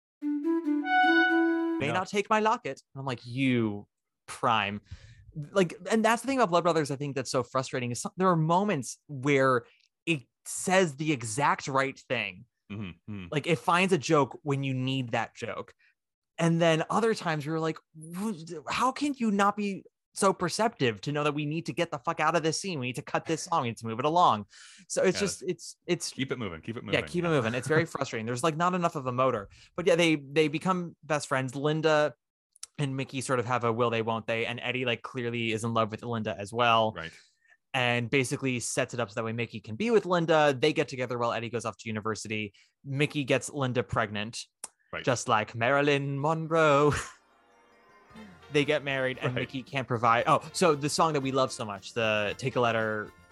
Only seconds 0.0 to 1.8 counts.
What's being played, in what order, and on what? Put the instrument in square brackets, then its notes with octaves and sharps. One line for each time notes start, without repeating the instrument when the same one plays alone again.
[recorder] D4
E4
D4
[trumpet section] F#5
[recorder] D4
E4
E4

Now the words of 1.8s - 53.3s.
may know. not take my locket. And I'm like, you prime. Like, and that's the thing about Blood Brothers, I think that's so frustrating is some, there are moments where it says the exact right thing. Mhm, mhm. Like it finds a joke when you need that joke. And then other times you're like, how can you not be so perceptive to know that we need to get the fuck out of this scene? We need to cut this song, we need to move it along. So it's Yes. just it's it's Keep it moving. Keep it moving. yeah, keep it moving. It's very frustrating. There's like not enough of a motor. But yeah, they they become best friends. Linda and Mickey sort of have a will they won't they, and Eddie like clearly is in love with Linda as well. Right. and basically sets it up so that way Mickey can be with Linda. They get together while Eddie goes off to university. Mickey gets Linda pregnant, Right. just like Marilyn Monroe. they get married, and Right. Mickey can't provide. Oh, so the song that we love so much, the "Take a Letter."